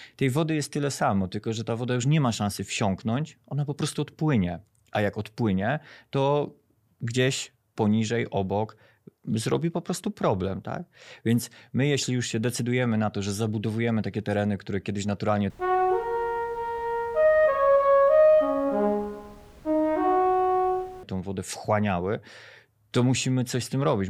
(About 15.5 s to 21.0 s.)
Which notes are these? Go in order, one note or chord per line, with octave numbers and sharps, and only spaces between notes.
F#4
A#4
A#4
D#5
C#5
C#5
D#5
C#4
G#3
D#4
F#4